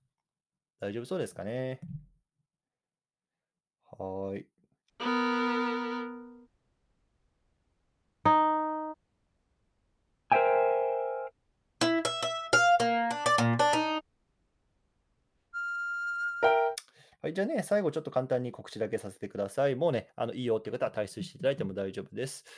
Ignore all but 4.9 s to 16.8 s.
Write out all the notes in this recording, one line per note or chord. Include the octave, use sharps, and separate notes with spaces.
B3 A#4
D#4
A#4 C5 D#5 E5 G5 G#5
E4
E5
E5
F5
A#3
D4
D5
A#2
D4
D#4
F6
A#4 E5 G5